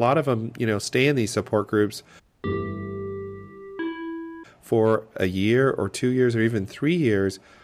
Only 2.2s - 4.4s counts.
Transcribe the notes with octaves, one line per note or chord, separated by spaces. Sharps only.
G1 G2 E3 A3 E4 G4
E4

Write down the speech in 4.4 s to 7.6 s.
for a year or two years or even three years